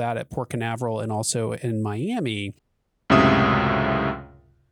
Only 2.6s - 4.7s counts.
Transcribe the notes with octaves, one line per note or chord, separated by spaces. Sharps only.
C#2 F#2 A2 C3 E5 D#6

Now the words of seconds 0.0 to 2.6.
that at Port Canaveral and also in Miami.